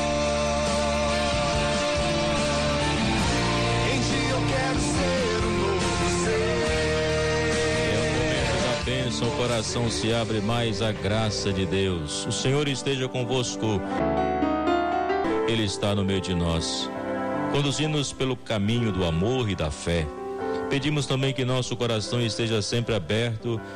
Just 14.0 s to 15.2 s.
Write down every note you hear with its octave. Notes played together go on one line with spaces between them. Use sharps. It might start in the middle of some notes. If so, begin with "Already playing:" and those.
Already playing: D2 C#3 E3 A3 E4
F#4
D#4
F4
F#4
G4